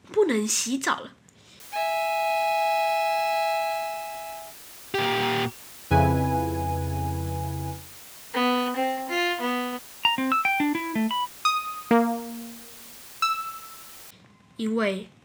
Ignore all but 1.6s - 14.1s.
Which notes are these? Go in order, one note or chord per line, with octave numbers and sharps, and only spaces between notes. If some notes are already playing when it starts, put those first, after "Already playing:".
E5 G#5
A#2 G4
F2 C#3 E4 B4 G#5
B3
C4
F4
B3
A#5
C4
E6
G5
D4
E4
A3
B5
D#6
A#3
E6